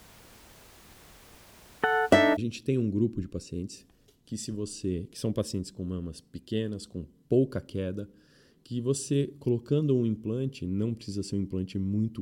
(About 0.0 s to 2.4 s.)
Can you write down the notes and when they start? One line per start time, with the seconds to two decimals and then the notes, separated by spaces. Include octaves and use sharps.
1.84 A4 F#5
2.12 D4 D#4 A4 E5